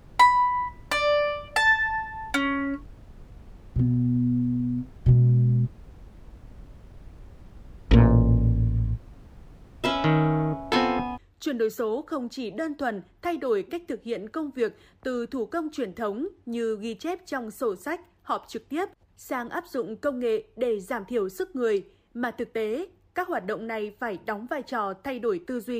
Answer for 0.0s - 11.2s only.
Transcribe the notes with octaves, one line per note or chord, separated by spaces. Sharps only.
B5
D5
A5
C#4
B2 B3
B2 G#3
A1 A#2
C#4 B4 E5
D#3
B3 C4 F4 A4 G#5